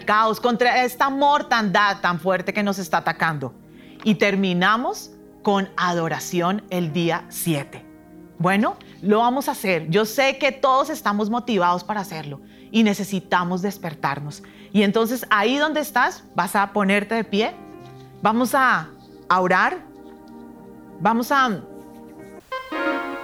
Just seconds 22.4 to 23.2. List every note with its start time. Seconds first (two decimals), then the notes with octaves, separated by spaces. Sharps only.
22.52 C5
22.72 C#4 D#4 F4 A#4 C#5
22.86 D#4
22.92 C#4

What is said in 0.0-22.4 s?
caos, contra esta mortandad tan fuerte que nos está atacando. Y terminamos con adoración el día 7. Bueno, lo vamos a hacer. Yo sé que todos estamos motivados para hacerlo y necesitamos despertarnos. Y entonces ahí donde estás, vas a ponerte de pie, vamos a, orar, vamos a,